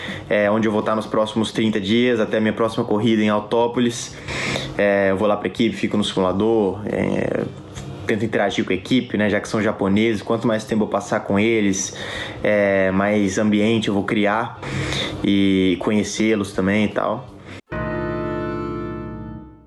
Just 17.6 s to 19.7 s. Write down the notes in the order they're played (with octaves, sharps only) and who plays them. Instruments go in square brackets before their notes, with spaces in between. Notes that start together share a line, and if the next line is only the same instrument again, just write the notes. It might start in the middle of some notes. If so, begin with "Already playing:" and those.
[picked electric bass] B1 A2 D#3 [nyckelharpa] D4 A4 [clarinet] F4 [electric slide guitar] B4 D#5